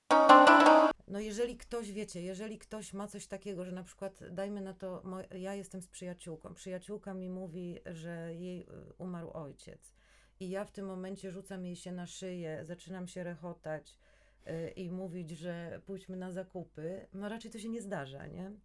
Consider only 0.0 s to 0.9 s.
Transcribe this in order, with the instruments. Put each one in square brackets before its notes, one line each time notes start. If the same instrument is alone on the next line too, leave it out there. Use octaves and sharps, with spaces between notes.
[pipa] C#4 D#4
C4 D4
D4 E4
E4
C#4 D#4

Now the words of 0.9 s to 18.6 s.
No jeżeli ktoś, wiecie, jeżeli ktoś ma coś takiego, że na przykład, dajmy na to, ja jestem z przyjaciółką, przyjaciółka mi mówi, że jej e, umarł ojciec i ja w tym momencie rzucam jej się na szyję, zaczynam się rechotać yy, i mówić, że pójdźmy na zakupy, no raczej to się nie zdarza, nie?